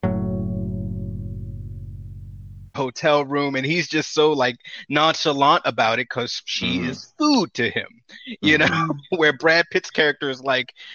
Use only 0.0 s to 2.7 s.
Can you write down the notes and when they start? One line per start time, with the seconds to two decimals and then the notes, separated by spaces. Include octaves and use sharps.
0.03 F#1 A2 F#3